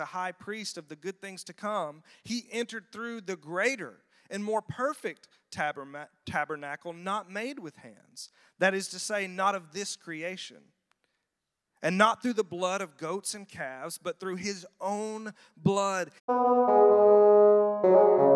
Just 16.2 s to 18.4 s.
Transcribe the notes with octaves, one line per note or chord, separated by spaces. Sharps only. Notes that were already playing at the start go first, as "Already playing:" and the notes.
B3
B3
G#3
G#3
F#3
G#3
C#3